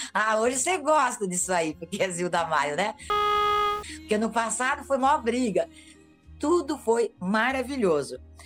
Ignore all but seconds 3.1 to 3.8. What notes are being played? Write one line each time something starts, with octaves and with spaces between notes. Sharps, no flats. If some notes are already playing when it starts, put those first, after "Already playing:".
Already playing: G#4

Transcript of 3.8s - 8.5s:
Porque no passado foi maior briga. Tudo foi maravilhoso.